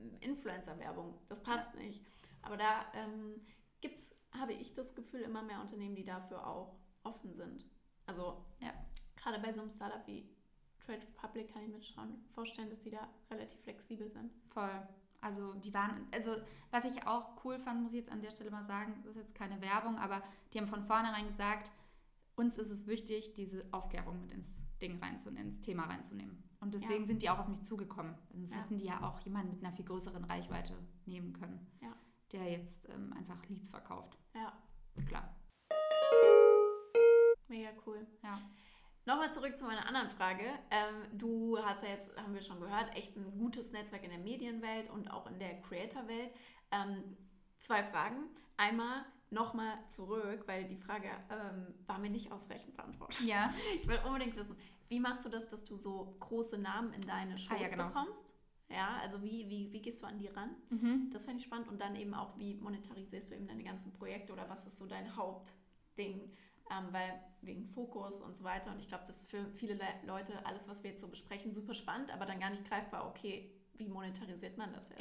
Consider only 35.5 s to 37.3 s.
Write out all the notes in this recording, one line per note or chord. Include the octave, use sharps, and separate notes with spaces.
D#5
D#5
C#5
A#4
G#4
A#4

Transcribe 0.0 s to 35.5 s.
Influencer-Werbung. Das passt ja. nicht. Aber da ähm, gibt es, habe ich das Gefühl, immer mehr Unternehmen, die dafür auch offen sind. Also ja. gerade bei so einem Startup wie Trade Republic kann ich mir schon vorstellen, dass die da relativ flexibel sind. Voll. Also die waren, also was ich auch cool fand, muss ich jetzt an der Stelle mal sagen, das ist jetzt keine Werbung, aber die haben von vornherein gesagt, uns ist es wichtig, diese Aufklärung mit ins Ding reinzunehmen, ins Thema reinzunehmen. Und deswegen ja. sind die auch auf mich zugekommen. Sonst ja. hätten die ja auch jemanden mit einer viel größeren Reichweite nehmen können, ja. der jetzt ähm, einfach Leads verkauft. Ja. Klar.